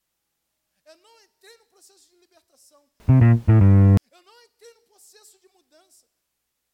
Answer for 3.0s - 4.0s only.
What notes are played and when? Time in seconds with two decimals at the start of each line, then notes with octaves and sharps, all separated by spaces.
3.09 C3
3.21 A#2
3.48 A2
3.61 G2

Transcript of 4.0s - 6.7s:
Eu não entrei no processo de mudança.